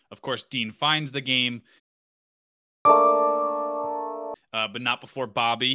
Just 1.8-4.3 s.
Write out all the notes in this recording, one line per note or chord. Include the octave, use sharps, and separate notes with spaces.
A3 A#3 D4 D6